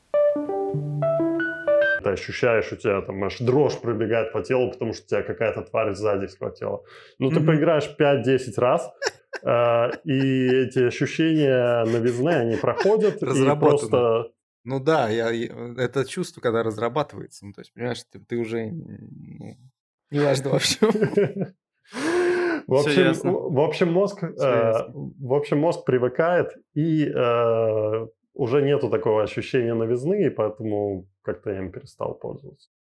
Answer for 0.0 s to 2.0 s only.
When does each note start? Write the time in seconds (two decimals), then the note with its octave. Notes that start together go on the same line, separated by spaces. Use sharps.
0.14 D5
0.36 D4
0.49 G4
0.74 D3
1.02 E5
1.20 E4
1.40 F#6
1.68 D5
1.82 G6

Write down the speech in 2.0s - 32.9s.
ты ощущаешь, у тебя там аж дрожь пробегает по телу, потому что тебя какая-то тварь сзади схватила. Ну, ты поиграешь 5-10 раз, и эти ощущения новизны, они проходят, и просто Ну да, я, это чувство, когда разрабатывается. Ну, то есть, понимаешь, ты, ты уже не важно вообще. В общем, в общем, мозг, э, в общем, мозг привыкает, и э, уже нету такого ощущения новизны, и поэтому как-то я им перестал пользоваться.